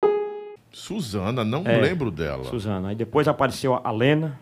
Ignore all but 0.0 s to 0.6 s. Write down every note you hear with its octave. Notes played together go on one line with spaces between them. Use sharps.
G#4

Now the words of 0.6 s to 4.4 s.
Suzana, não É. lembro dela. Suzana. Aí depois apareceu a Lena.